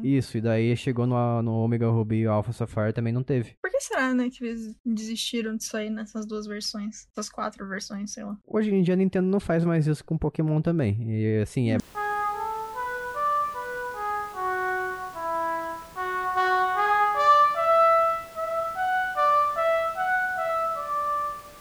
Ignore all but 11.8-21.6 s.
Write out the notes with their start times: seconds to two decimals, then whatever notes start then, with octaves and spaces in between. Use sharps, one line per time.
11.96 G#4
12.35 A4
12.76 B4
13.15 D5
13.55 B4
13.95 G#4
14.36 F#4
15.16 E4
15.97 F#4
16.36 F#4
16.77 G#4
17.16 D5
17.56 E5
18.36 E5
18.76 F#5
19.17 D5
19.57 E5
19.97 F#5
20.38 E5
20.77 D5